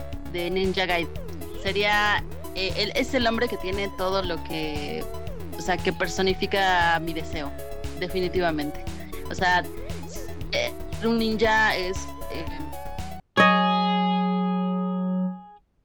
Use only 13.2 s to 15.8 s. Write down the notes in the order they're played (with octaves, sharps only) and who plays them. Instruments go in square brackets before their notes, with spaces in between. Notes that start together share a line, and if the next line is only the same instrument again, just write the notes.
[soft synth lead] F#3 [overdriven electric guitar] G#4 [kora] C#5 D#5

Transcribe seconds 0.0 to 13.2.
de Ninja Gaiden. Sería, eh, él es el hombre que tiene todo lo que, o sea, que personifica mi deseo, definitivamente. O sea, eh, un ninja es eh,